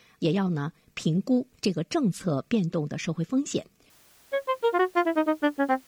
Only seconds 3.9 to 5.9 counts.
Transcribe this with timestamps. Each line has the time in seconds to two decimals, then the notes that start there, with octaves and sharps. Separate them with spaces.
4.33 C#5
4.47 C5
4.63 A#4
4.73 F4
4.79 F#4
4.96 F4
5.06 E4
5.16 D#4
5.27 D#4
5.42 D4
5.58 C#4
5.69 C4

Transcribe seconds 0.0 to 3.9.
也要呢评估这个政策变动的社会风险。